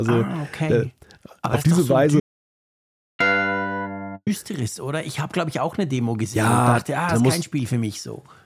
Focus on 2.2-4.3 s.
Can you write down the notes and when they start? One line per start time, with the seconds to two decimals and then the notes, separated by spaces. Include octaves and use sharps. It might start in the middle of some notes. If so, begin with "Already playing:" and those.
3.20 G2 B4 F5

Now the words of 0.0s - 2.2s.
Also ah, okay. Äh, aber auf diese so Weise.